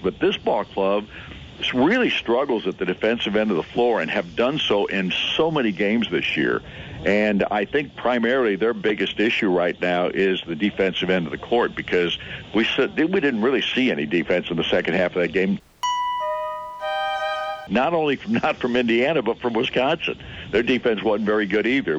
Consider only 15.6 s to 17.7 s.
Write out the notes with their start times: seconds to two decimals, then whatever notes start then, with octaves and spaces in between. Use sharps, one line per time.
15.83 B5
16.21 D#5
16.82 D#5 G5
17.18 D#5